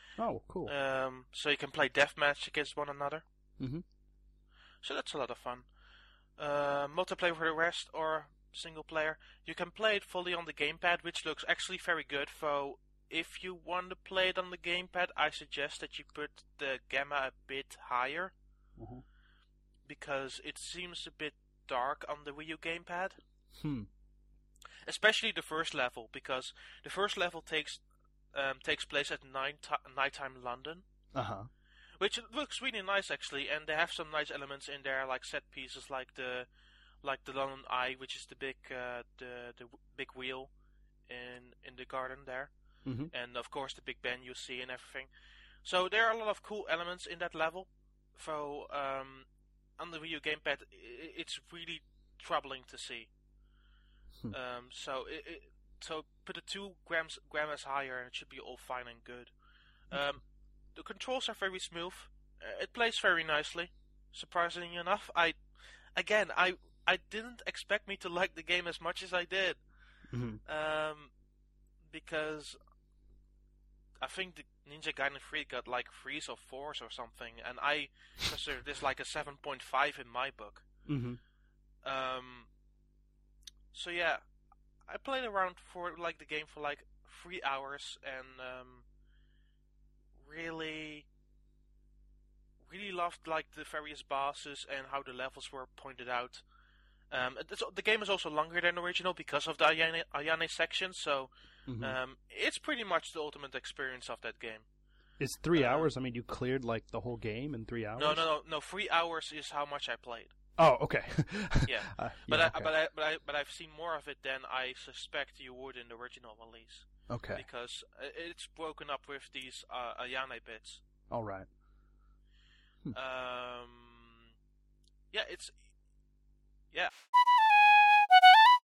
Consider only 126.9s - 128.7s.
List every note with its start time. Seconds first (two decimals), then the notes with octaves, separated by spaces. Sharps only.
127.14 B5
127.26 B5
127.38 A5
127.50 G#5
128.10 F#5
128.22 F#5
128.34 A5
128.46 B5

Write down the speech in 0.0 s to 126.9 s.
Oh, cool. Um, so you can play deathmatch against one another. hmm So that's a lot of fun. Uh, multiplayer for the rest or single player, you can play it fully on the gamepad, which looks actually very good. So if you want to play it on the gamepad, I suggest that you put the gamma a bit higher Mhm. because it seems a bit dark on the Wii U gamepad. Hmm. Especially the first level because the first level takes um, takes place at night nighttime London, Uh huh. which looks really nice actually, and they have some nice elements in there like set pieces like the like the London Eye, which is the big uh, the the big wheel in in the garden there, Mhm. and of course the Big Ben you see and everything. So there are a lot of cool elements in that level. So um, on the Wii U gamepad, it's really troubling to see. Hmm. Um, so it, it, so put the two grams grams higher, and it should be all fine and good. Um, the controls are very smooth. Uh, it plays very nicely. Surprisingly enough, I again I I didn't expect me to like the game as much as I did. Mhm. Um, because I think the Ninja Gaiden 3 got like threes or fours or something, and I consider this like a 7.5 in my book. Mm-hmm. Um, so yeah, I played around for like the game for like three hours and um, really, really loved like the various bosses and how the levels were pointed out. Um, it's, the game is also longer than original because of the Ayane, Ayane section, so Mhm. um, it's pretty much the ultimate experience of that game. Is three uh, hours? I mean, you cleared like the whole game in three hours. No, no, no, no. Three hours is how much I played. Oh, okay. Yeah. Uh, But yeah, I, okay. but I, but I, but I've seen more of it than I suspect you would in the original release okay. because it's broken up with these uh, Ayane bits. All right. Um, yeah, it's yeah.